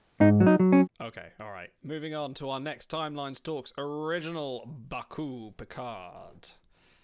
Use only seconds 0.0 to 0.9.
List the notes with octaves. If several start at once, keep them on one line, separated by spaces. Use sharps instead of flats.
G#2 D#4
F#3
D#4
F#3
C#4